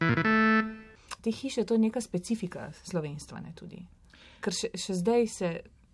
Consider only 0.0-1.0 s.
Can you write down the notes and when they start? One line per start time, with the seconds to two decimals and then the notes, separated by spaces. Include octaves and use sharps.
0.01 E3
0.09 A#2
0.17 E3
0.25 A3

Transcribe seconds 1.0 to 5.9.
te hiše, to je neka specifika slovenstva ne tudi. Ker še, še zdaj se